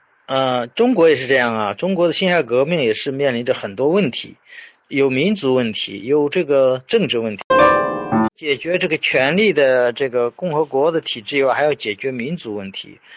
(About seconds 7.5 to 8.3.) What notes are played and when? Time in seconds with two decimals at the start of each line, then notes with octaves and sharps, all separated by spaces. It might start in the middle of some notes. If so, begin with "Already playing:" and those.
Already playing: C5
7.59 D5
8.12 A2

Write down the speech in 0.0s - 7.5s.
呃，中国也是这样啊。中国的辛亥革命也是面临着很多问题，有民族问题，有这个政治问题。